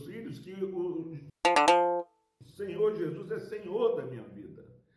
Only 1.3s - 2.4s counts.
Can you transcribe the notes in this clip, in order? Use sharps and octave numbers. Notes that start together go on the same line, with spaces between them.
F3
D3
F3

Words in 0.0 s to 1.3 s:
filhos que o